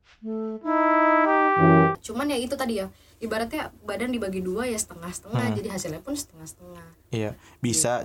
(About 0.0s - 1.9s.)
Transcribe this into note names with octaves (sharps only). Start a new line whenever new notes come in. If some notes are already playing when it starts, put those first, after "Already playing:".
A3
D#4 E4
G4
F#2 E3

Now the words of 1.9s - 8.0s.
Cuman ya itu tadi ya. Ibaratnya badan dibagi dua ya setengah setengah Hmm. jadi hasilnya pun setengah setengah Iya, bisa.